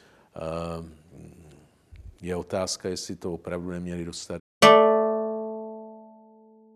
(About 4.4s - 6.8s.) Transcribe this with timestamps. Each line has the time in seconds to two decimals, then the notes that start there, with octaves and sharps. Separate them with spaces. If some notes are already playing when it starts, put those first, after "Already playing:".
4.62 A3 D5